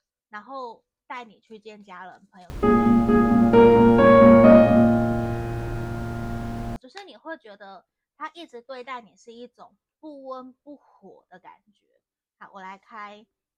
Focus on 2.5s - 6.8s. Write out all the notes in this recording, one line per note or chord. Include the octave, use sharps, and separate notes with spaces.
A#2 G#4
A#2
A#2 G#4
A#2
A#2 A#4
A#2
A#2 C#5
A#2
A#2 D#5
A#2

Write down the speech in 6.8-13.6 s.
就是你会觉得他一直对待你是一种不温不火的感觉。好，我来开，